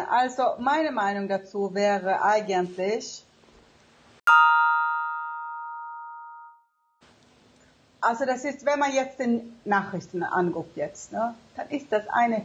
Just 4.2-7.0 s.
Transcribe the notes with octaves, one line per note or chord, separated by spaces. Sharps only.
A#5 D#6 F6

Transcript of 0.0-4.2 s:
äh, also meine Meinung dazu wäre eigentlich,